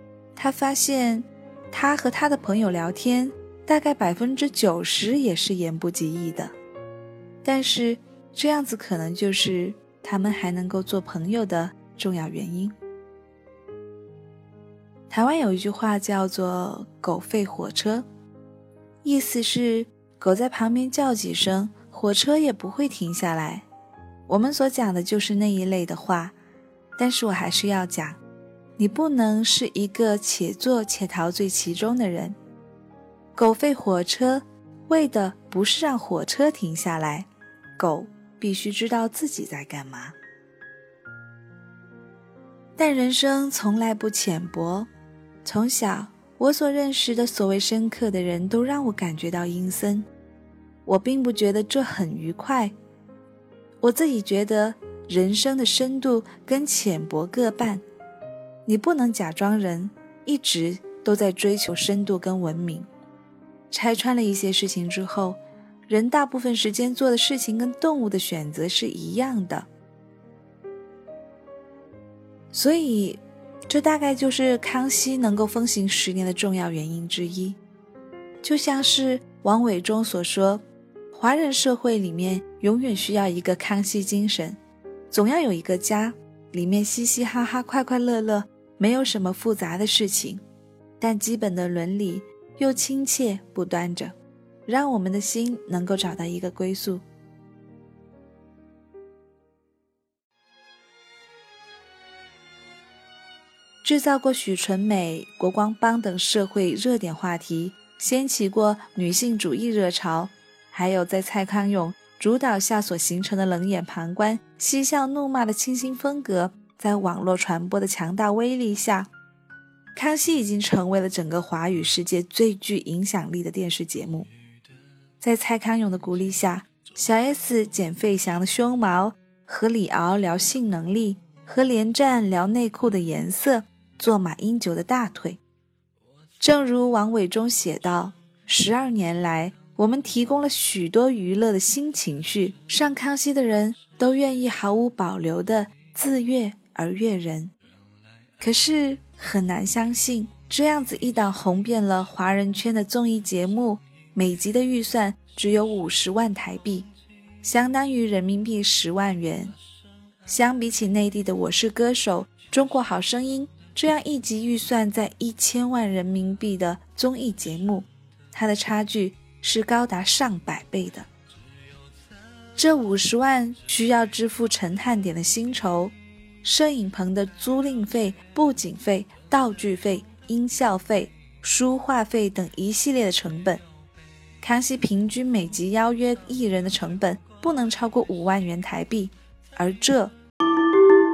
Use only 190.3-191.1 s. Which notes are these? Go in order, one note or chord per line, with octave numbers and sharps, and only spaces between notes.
E4 D6
E4
G4
E4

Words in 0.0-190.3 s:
他发现，他和他的朋友聊天。大概百分之九十也是言不及义的，但是这样子可能就是他们还能够做朋友的重要原因。台湾有一句话叫做“狗吠火车”，意思是狗在旁边叫几声，火车也不会停下来。我们所讲的就是那一类的话，但是我还是要讲，你不能是一个且做且陶醉其中的人。狗吠火车，为的不是让火车停下来，狗必须知道自己在干嘛。但人生从来不浅薄，从小我所认识的所谓深刻的人都让我感觉到阴森，我并不觉得这很愉快。我自己觉得人生的深度跟浅薄各半，你不能假装人一直都在追求深度跟文明。拆穿了一些事情之后，人大部分时间做的事情跟动物的选择是一样的，所以这大概就是康熙能够风行十年的重要原因之一。就像是王伟忠所说，华人社会里面永远需要一个康熙精神，总要有一个家，里面嘻嘻哈哈、快快乐乐，没有什么复杂的事情，但基本的伦理。又亲切不端着，让我们的心能够找到一个归宿。制造过许纯美、国光帮等社会热点话题，掀起过女性主义热潮，还有在蔡康永主导下所形成的冷眼旁观、嬉笑怒骂的清新风格，在网络传播的强大威力下。康熙已经成为了整个华语世界最具影响力的电视节目。在蔡康永的鼓励下，小 S 剪费翔的胸毛，和李敖聊性能力，和连战聊内裤的颜色，做马英九的大腿。正如王伟忠写道：“十二年来，我们提供了许多娱乐的新情绪，上康熙的人都愿意毫无保留地自悦而悦人。”可是。很难相信，这样子一档红遍了华人圈的综艺节目，每集的预算只有五十万台币，相当于人民币十万元。相比起内地的《我是歌手》《中国好声音》这样一集预算在一千万人民币的综艺节目，它的差距是高达上百倍的。这五十万需要支付陈汉典的薪酬、摄影棚的租赁费、布景费、道具费、音效费、书画费等一系列的成本。康熙平均每集邀约艺人的成本不能超过五万元台币，而这